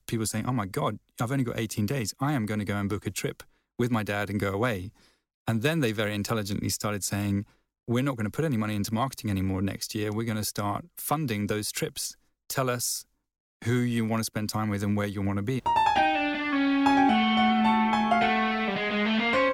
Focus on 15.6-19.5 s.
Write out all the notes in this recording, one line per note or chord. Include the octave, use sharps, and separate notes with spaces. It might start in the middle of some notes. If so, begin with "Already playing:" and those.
A#5
A5
G#5
D#4 G5
D4
D4
C#4
G#5
G5
A3 F#5
F#5
A5
G#5
F5
A3 F#5
G3
G#3
G#3
A3
A#3
C#4 C5